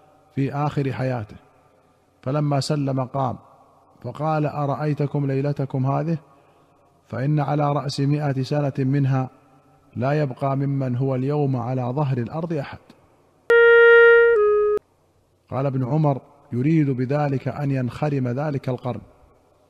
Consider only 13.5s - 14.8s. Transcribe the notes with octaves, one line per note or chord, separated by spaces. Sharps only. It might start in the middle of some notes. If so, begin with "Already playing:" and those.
Already playing: A#4
G#4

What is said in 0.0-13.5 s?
في آخر حياته. فلما سلم قام فقال أرأيتكم ليلتكم هذه؟ فإن على رأس مائه سنة منها لا يبقى ممن هو اليوم على ظهر الأرض أحد.